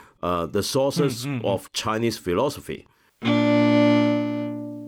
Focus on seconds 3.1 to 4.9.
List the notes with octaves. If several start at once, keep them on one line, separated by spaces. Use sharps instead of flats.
A#2 D4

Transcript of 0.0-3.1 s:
呃，《The Sources of Chinese Philosophy》。